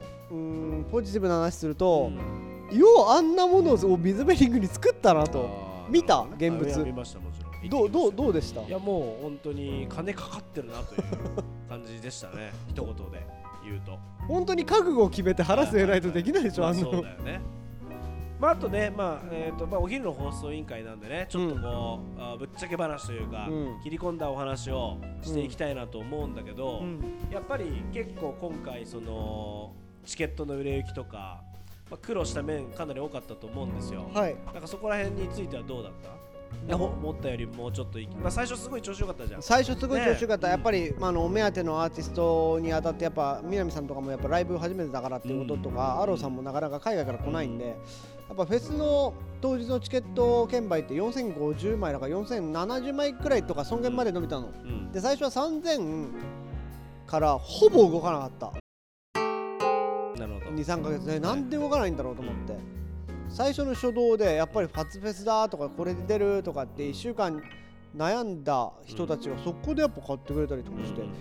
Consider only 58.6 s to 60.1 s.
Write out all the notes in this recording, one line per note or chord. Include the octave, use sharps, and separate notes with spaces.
A3 G4
G#3 A4 C5 G5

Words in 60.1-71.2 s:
なるほど。23ヶ月。でなんで動かないんだろうと思って、最初の初動でやっぱり初フェスだとかこれで出るとかって1週間 悩んだ人たちがそこでやっぱ買ってくれたりとかして、